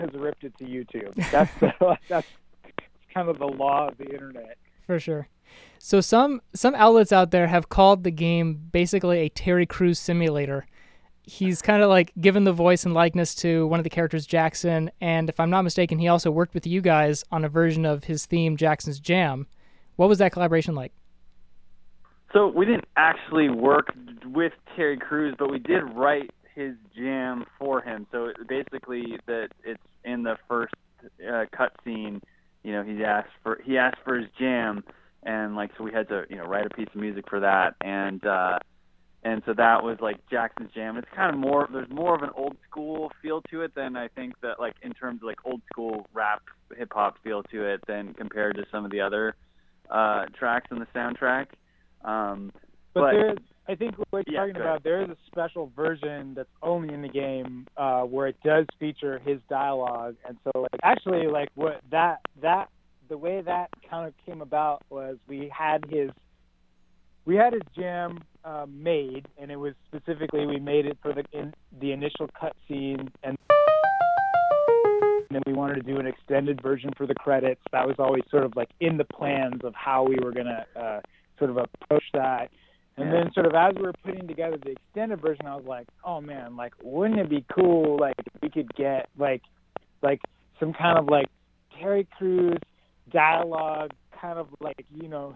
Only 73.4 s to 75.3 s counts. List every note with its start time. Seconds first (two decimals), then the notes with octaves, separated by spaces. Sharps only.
73.50 D5
73.68 D#5
73.84 G5
74.01 F5
74.17 G5
74.34 F5
74.51 D5
74.68 A#4
74.85 G#4
75.02 G#4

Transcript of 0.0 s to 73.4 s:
has ripped it to YouTube. That's the, that's kind of the law of the internet. For sure. So some some outlets out there have called the game basically a Terry Crews simulator. He's kind of like given the voice and likeness to one of the characters, Jackson, and if I'm not mistaken, he also worked with you guys on a version of his theme, Jackson's Jam. What was that collaboration like? So we didn't actually work with Terry Crews, but we did write his jam for him. So basically, that it's in the first uh, cut scene. You know, he asked for he asked for his jam, and like so we had to you know write a piece of music for that, and uh, and so that was like Jackson's jam. It's kind of more there's more of an old school feel to it than I think that like in terms of like old school rap hip hop feel to it than compared to some of the other uh, tracks on the soundtrack. Um, But, But- there, I think what you're Yeah, talking about, there is a special version that's only in the game uh, where it does feature his dialogue, and so like actually like what that that the way that kind of came about was we had his we had his jam uh, made, and it was specifically we made it for the in the initial cut scene, and